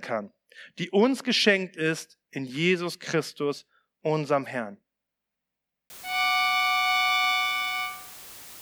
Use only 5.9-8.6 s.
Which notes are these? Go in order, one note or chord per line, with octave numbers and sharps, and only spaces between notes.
F#5 D6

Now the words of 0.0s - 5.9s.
kann, die uns geschenkt ist in Jesus Christus, unserem Herrn.